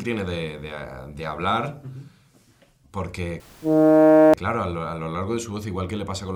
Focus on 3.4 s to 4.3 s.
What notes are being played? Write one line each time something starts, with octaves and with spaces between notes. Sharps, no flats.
D#3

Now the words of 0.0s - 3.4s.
él tiene de, de- hablar, porque